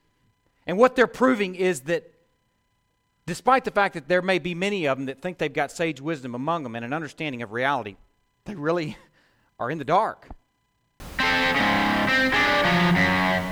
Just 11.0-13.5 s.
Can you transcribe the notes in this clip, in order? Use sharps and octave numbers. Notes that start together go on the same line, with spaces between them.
C4 A4
G#2 C#3
C4
G#3 D4
F3 F#3
F#2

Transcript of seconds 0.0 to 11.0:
And what they're proving is that despite the fact that there may be many of them that think they've got sage wisdom among them and an understanding of reality, they really are in the dark